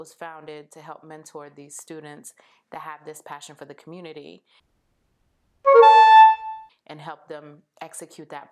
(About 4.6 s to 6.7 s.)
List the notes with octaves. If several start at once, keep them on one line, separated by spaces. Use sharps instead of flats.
C#5
A#4
A5